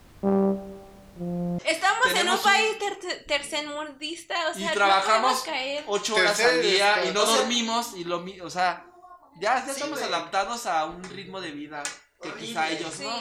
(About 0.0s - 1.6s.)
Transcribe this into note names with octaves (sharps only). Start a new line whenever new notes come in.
G3
F3